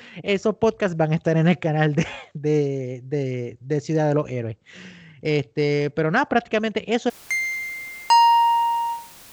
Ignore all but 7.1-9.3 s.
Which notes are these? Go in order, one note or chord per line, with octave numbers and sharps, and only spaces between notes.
C7
A#5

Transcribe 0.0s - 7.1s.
esos podcasts van a estar en el canal de, de, de, Ciudad de los Héroes. Este, pero nada, prácticamente eso.